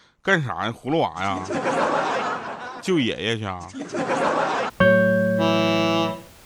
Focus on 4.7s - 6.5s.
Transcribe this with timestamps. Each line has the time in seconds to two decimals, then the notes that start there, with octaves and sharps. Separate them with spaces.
4.80 A2 F#3 C#5 G6
5.39 E3